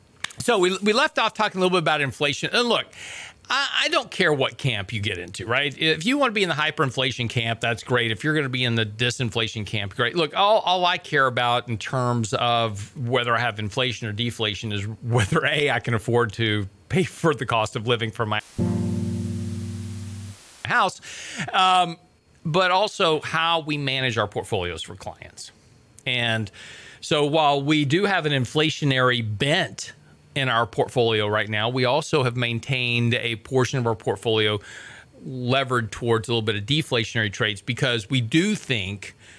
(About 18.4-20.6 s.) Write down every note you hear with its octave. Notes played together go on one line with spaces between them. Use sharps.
G2 A#2 F3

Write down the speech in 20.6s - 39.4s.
house, um, but also how we manage our portfolios for clients. And so while we do have an inflationary bent in our portfolio right now. We also have maintained a portion of our portfolio levered towards a little bit of deflationary trades because we do think